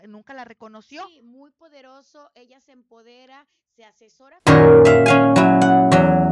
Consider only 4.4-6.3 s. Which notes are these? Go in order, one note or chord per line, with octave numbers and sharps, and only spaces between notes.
F#2 A#2 D#3 G#4 A#4 C#5
E5 F5
C#4 F5 G#5
F#3 E4
F#5
E2 F#3